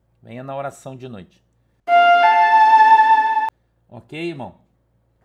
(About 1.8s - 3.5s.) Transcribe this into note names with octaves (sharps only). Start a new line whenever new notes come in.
F5
A5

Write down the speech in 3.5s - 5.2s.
Ok, irmão?